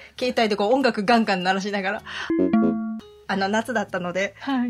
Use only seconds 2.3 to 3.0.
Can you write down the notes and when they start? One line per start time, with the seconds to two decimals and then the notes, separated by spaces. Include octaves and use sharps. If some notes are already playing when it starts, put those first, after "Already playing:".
Already playing: E4
2.38 F#2
2.53 A3
2.62 E2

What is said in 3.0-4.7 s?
あの夏だったので、はい。